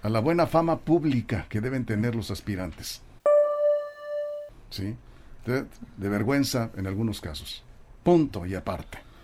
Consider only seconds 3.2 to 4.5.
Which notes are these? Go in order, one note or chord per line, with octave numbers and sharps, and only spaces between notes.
D5